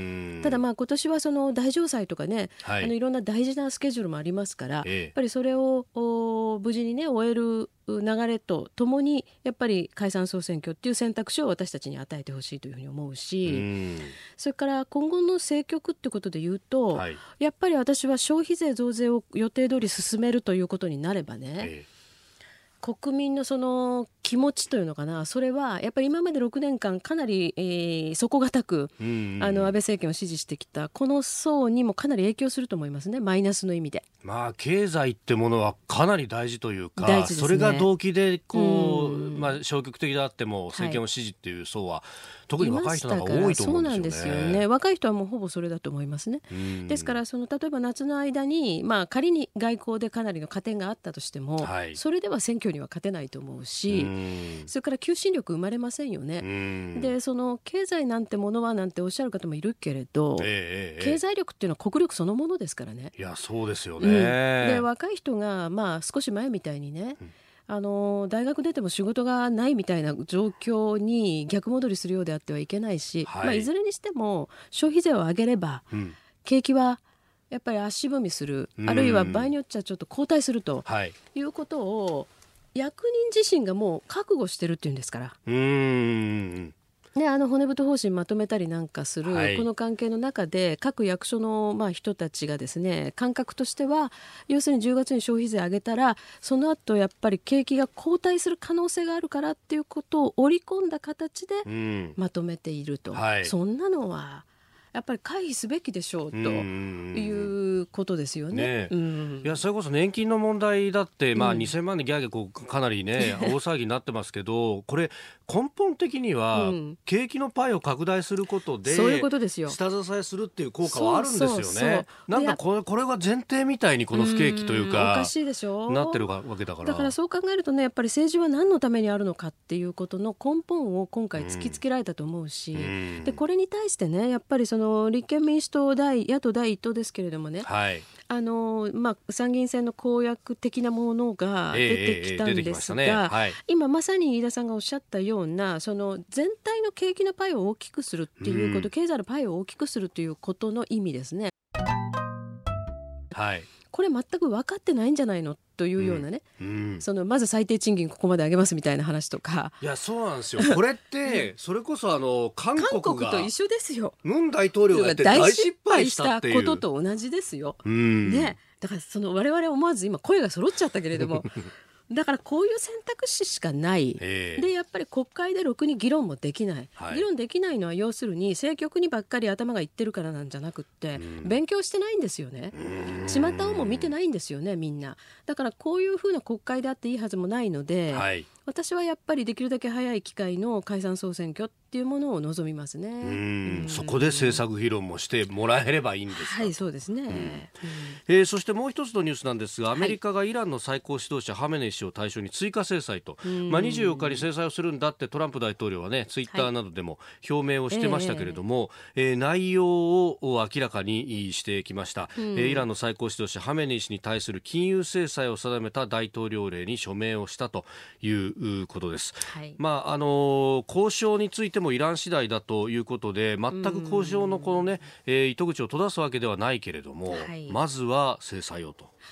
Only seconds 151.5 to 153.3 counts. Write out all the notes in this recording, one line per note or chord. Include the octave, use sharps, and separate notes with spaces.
B2 F#3 D#5 F#5
A#2 F#3 G4 A5 B5
C5 D#5
D2 G2 E5
C#2